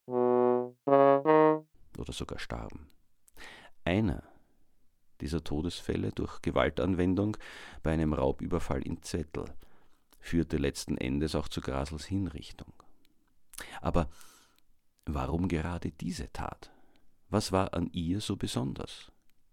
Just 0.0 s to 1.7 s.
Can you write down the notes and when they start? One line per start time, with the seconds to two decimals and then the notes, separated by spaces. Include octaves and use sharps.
0.10 B2
0.87 C#3
1.26 D#3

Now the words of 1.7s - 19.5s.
oder sogar starben. Einer dieser Todesfälle durch Gewaltanwendung bei einem Raubüberfall in Zettel führte letzten Endes auch zu Grasels Hinrichtung. Aber warum gerade diese Tat? Was war an ihr so besonders?